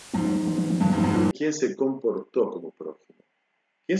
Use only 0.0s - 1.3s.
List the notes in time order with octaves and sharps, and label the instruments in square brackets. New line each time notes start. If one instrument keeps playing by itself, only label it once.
[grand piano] G#2 [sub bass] F3
[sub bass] F#3
E3
E3
F3
[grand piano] G2 [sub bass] D#3
[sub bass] E3
[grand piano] G#2
[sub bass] F#3
[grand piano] G#2 [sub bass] F3
[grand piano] A#2 [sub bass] F#3